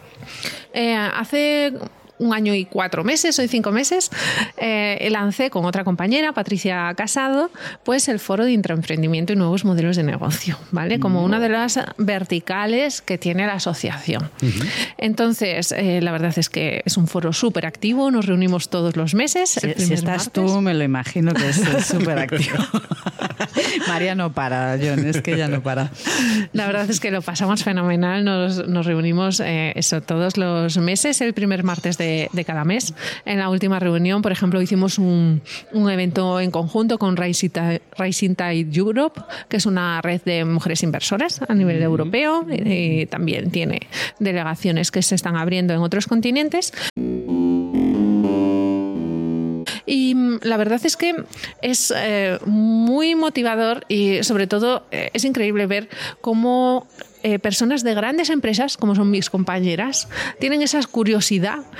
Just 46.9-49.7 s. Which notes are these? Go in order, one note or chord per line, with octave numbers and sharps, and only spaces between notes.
B1
F2
F1
G#2
G2
E2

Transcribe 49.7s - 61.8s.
Y mm, la verdad es que es eh, muy motivador y sobre todo eh, es increíble ver cómo eh, personas de grandes empresas, como son mis compañeras, tienen esa curiosidad